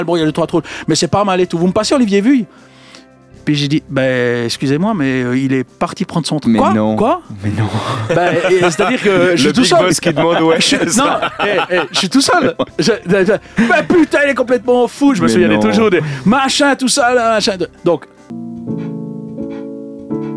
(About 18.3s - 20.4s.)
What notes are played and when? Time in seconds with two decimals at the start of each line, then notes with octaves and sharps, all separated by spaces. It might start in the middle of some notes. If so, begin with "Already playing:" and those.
Already playing: A#2 F3 A#3 E4
18.67 C#3 E3 A3
19.38 A3 C#4 E4 A4
20.10 D3 A3 E4 A4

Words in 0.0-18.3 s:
Bon, il y a deux, trois trucs. Mais c'est pas mal et tout. Vous me passez Olivier Vuille? Puis j'ai dit, ben, excusez-moi, mais euh, il est parti prendre son temps. Mais Quoi non. Quoi Mais non. Et- C'est-à-dire que je suis Le tout seul. boss qui demande ouais. Je suis- non, eh, eh, je suis tout seul. Je, je- je- bah, putain, il est complètement fou. Je me Mais souviens toujours des machins, tout ça, là, machin. de- Donc,